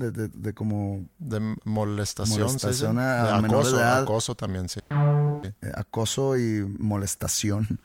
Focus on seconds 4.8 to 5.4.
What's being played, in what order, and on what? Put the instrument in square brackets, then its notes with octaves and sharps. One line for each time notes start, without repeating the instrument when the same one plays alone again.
[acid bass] D3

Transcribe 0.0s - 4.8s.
De, de, como... De molestación. Molestación a, acoso, acoso también, sí.